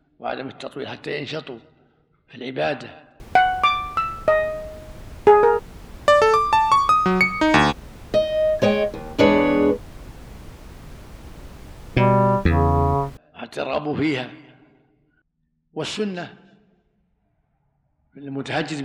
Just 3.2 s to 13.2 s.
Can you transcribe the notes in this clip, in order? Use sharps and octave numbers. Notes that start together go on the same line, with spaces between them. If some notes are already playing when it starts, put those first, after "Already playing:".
F#5
D6
E6
D#5
G#4
A#4
D5
A4
D6
A5
C#6
D#6
F#3
C#7
D#4
D2
D#5
G#3 C#5 D#5 G5
D#2
E2 G#3 D4 G#4 B4 C#5
B2 G3
E2 C#3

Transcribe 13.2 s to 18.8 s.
حتى يرغبوا فيها. والسنة المتهجد